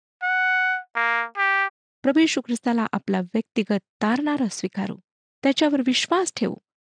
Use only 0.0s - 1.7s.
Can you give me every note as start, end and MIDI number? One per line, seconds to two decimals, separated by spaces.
0.23 0.79 78
0.96 1.25 58
1.37 1.68 67